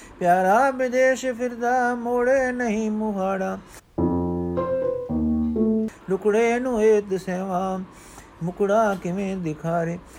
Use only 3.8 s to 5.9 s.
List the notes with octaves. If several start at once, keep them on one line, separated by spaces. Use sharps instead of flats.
F2
C5
B4
D#2
A3